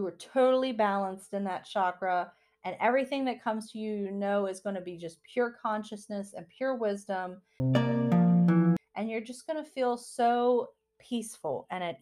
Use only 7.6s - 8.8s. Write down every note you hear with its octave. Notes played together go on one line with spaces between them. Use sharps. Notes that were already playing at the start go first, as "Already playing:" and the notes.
Already playing: C3
A#3 D5
F3
E3